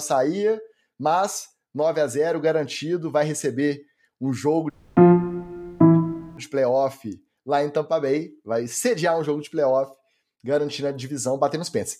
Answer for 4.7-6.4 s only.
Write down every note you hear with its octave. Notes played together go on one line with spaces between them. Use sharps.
F3 F4
E3 E4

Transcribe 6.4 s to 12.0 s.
de playoff lá em Tampa Bay, vai sediar um jogo de playoff, garantindo a divisão, batendo os Panthers.